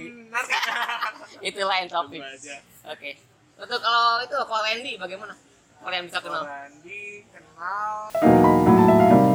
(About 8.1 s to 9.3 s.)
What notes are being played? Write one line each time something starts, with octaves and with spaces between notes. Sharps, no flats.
E5
E2 B2 F#3 A#3 D#4 F5
B5
A#1 A2 F#3
A5
E5
F5
C3 D#3 G3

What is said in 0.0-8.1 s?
Hmm, nanti Itu lain topik. Oke. Untuk kalau itu kalau Randy bagaimana? Kalian bisa kenal? Randi kenal